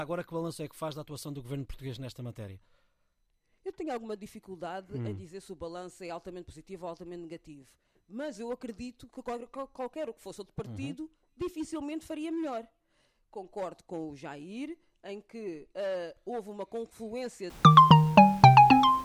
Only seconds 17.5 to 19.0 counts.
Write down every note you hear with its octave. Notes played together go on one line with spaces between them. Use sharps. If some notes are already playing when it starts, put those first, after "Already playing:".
D#3 D6
C6
D#3 A#5
G3 G#5
C3 G5
G#5
C4 G#5
C6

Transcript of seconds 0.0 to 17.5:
agora que balanço é que faz da atuação do governo português nesta matéria? Eu tenho alguma dificuldade hum. em dizer se o balanço é altamente positivo ou altamente negativo. Mas eu acredito que qualquer, o que fosse outro partido uhum. dificilmente faria melhor. Concordo com o Jair em que uh, houve uma confluência